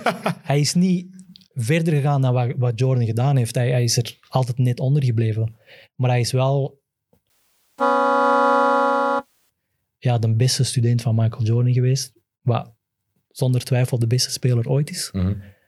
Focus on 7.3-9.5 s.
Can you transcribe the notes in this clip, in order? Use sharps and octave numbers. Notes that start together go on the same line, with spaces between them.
B3 C#4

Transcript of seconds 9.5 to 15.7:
ja, de beste student van Michael Jordan geweest. Wat zonder twijfel de beste speler ooit is.